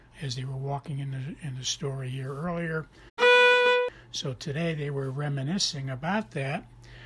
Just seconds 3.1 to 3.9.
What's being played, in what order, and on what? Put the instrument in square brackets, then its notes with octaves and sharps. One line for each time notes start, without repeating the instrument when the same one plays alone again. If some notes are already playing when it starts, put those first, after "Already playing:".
[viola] B4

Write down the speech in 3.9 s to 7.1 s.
So today they were reminiscing about that.